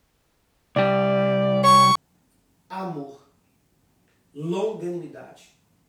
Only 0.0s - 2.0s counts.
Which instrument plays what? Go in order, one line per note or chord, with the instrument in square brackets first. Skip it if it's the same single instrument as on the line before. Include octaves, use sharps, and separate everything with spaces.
[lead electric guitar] C2 G3 [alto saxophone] D5
[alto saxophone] C#5 [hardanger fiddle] C#6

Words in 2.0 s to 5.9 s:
amor, longanimidade,